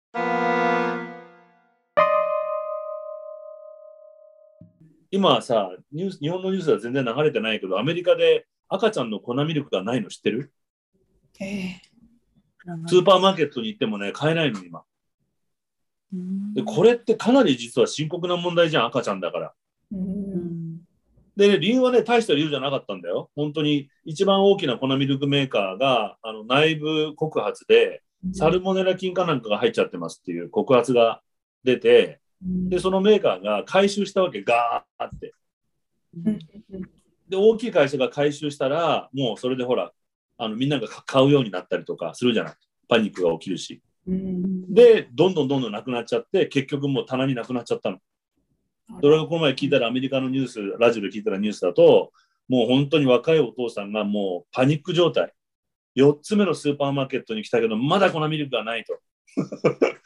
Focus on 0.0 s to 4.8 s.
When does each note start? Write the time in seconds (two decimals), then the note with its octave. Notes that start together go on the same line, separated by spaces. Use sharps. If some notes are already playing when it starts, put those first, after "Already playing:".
0.15 F3 A#3 B3
1.97 D5 D#5 C6 D#6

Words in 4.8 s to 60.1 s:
今さニュース、日本のニュースでは全然流れてないけど、アメリカで赤ちゃんの粉ミルクがないの知ってる？えー、スーパーマーケットに行ってもね、買えないの、今。で、これってかなり実は深刻な問題じゃん、赤ちゃんだから。で、ね、理由はね、大した理由じゃなかったんだよ。本当に一番大きな粉ミルクメーカーが、あの、内部告発で、サルモネラ菌かなんかが入っちゃってますっていう告発が出て、で、そのメーカーが回収したわけ、ガーって。で、大きい会社が回収したら、もうそれでほら、あの、みんなが買うようになったりとかするじゃない。パニックが起きるし。で、どんどんどんどんなくなっちゃって、結局もう棚になくなっちゃったの。それがこの前聞いたら、アメリカのニュース、ラジオで聞いたらニュースだと、もう本当に若いお父さんがもうパニック状態。4つ目のスーパーマーケットに来たけど、まだ粉ミルクがないと。